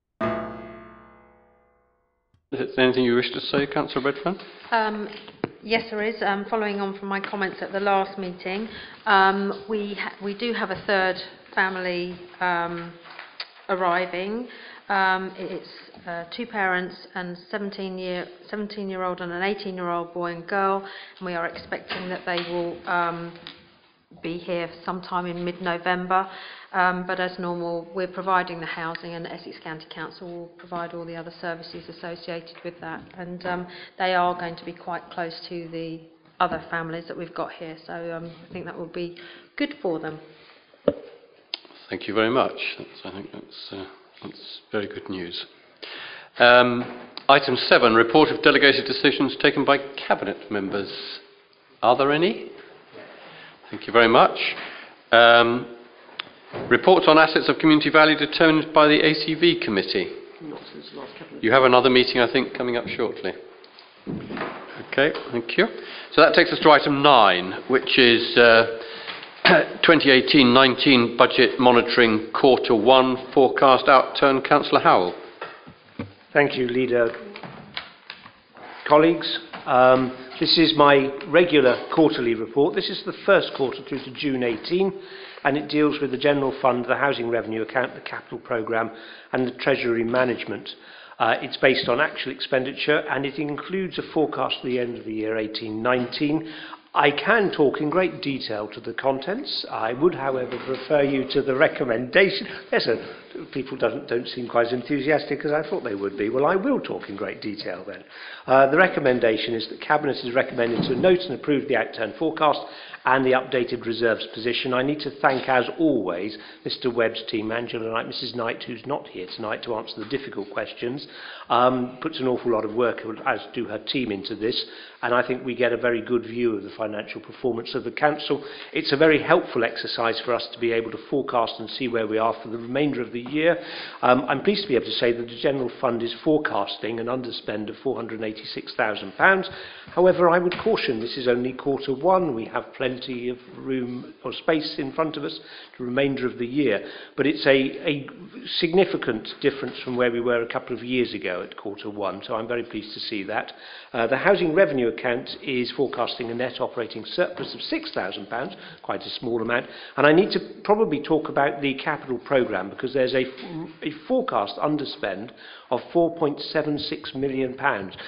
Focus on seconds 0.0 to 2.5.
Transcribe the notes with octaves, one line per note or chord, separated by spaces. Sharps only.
B1 A2 F4 E5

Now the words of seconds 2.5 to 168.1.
if there's anything you wish to say, Councillor Redfern. Um, yes, there is. Um, following on from my comments at the last meeting, um, we ha- we do have a third family um, arriving. Um, it's uh, two parents and 17 year 17 year old and an 18 year old boy and girl, and we are expecting that they will um, be here sometime in mid November. Um, but as normal, we're providing the housing, and the Essex County Council will provide all the other services associated with that. And um, they are going to be quite close to the other families that we've got here, so um, I think that will be good for them. Thank you very much. That's, I think that's, uh, that's very good news. Um, item seven, report of delegated decisions taken by cabinet members. Are there any? Thank you very much. Um, reports on assets of community value determined by the ACV committee. You have another meeting, I think, coming up shortly. Okay, thank you. So that takes us to item nine, which is uh, 2018-19 budget monitoring quarter one forecast outturn. Councillor Howell. Thank you, Leader. Colleagues, um, This is my regular quarterly report. This is the first quarter through to June 18, and it deals with the General Fund, the Housing Revenue Account, the Capital Programme, and the Treasury Management. Uh, it's based on actual expenditure, and it includes a forecast for the end of the year 1819. I can talk in great detail to the contents. I would, however, refer you to the recommendation. Yes, sir, people don't, don't seem quite as enthusiastic as I thought they would be. Well, I will talk in great detail then. Uh, the recommendation is that Cabinet is recommended to note and approve the outturn forecast and the updated reserves position. I need to thank, as always, Mr Webb's team, Angela Knight, Mrs Knight, who's not here tonight to answer the difficult questions, um, puts an awful lot of work, as do her team, into this, and I think we get a very good view of the financial performance of the Council. It's a very helpful exercise for us to be able to forecast and see where we are for the remainder of the year. Um, I'm pleased to be able to say that the General Fund is forecasting an underspend of £86,000. However, I would caution this is only quarter one. We have plenty of room or space in front of us the remainder of the year. But it's a, a significant difference from where we were a couple of years ago at quarter one. So I'm very pleased to see that. Uh, the housing revenue account is forecasting a net operating surplus of £6,000, quite a small amount. And I need to probably talk about the capital programme because there's a, a forecast underspend of £4.76 million.